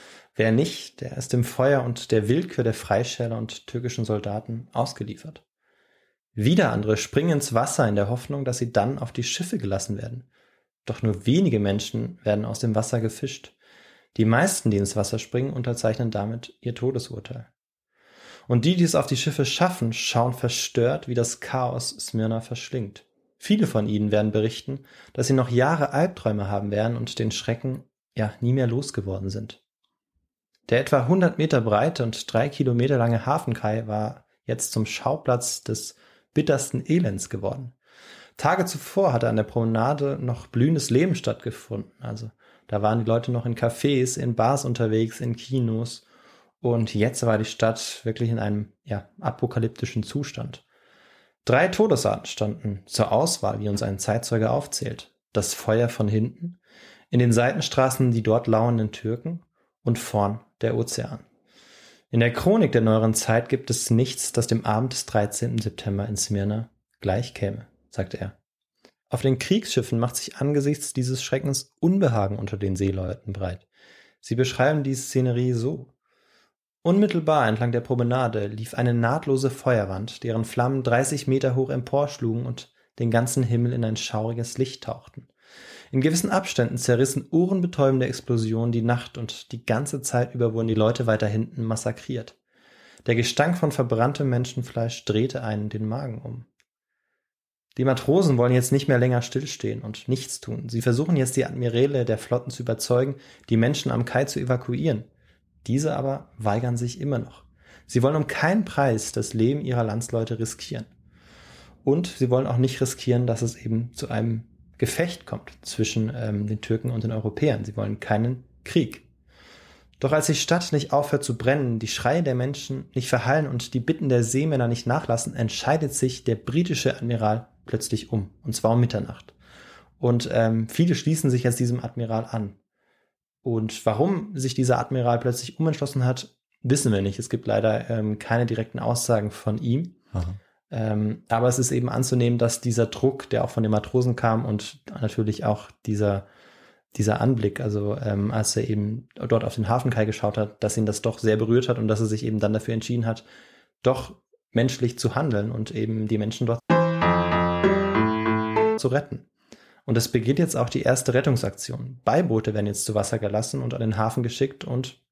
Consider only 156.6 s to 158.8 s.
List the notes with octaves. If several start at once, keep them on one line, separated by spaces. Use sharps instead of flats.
E3 C5
F2
F2
G3
A2
A2
A3 A4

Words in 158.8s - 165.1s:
zu retten. Und es beginnt jetzt auch die erste Rettungsaktion. Beiboote werden jetzt zu Wasser gelassen und an den Hafen geschickt und